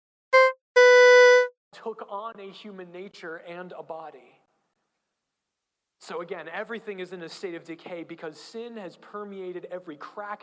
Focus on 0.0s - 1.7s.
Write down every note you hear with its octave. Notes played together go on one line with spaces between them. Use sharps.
C5
B4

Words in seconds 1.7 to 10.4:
took on a human nature and a body. So again, everything is in a state of decay because sin has permeated every crack